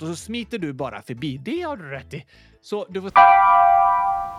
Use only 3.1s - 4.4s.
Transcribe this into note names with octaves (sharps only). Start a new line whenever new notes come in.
F5 G5 B5 D6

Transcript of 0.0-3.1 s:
och så smiter du bara förbi. Det har du rätt i. Så du får